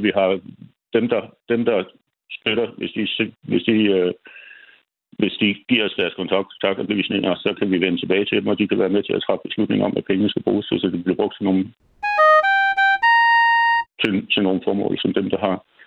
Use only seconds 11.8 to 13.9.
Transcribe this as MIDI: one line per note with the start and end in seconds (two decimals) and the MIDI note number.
12.03 12.18 80
12.18 12.39 75
12.43 12.72 79
12.77 12.95 79
13.03 13.80 82